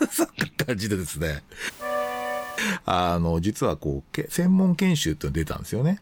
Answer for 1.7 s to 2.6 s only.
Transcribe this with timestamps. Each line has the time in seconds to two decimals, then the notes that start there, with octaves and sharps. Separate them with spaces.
1.81 B3 C#5 D5